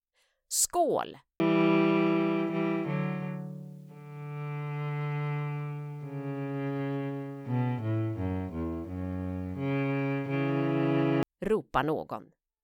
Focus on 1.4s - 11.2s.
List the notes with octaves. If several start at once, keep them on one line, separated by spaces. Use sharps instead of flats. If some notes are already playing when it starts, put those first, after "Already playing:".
Already playing: E3 G3
E3 G3
D3 F#3
D3
C#3
B2
A2
F#2
E2
F#2
C#3
C#3 E3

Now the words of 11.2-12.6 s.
ropar någon.